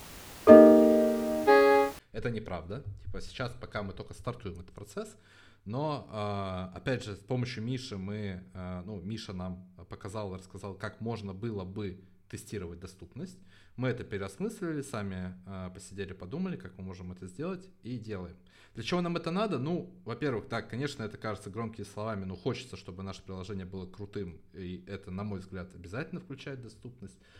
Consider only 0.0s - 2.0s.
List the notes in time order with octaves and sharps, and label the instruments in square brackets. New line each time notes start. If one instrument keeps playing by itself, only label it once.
[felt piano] A#3 D#4 G4 [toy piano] A4 D#5
[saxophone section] C#4 G#4